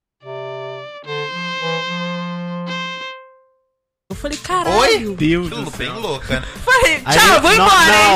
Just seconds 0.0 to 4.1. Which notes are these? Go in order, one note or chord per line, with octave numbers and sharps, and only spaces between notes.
C3 D5
D3 C5
F3
E3
F3
C5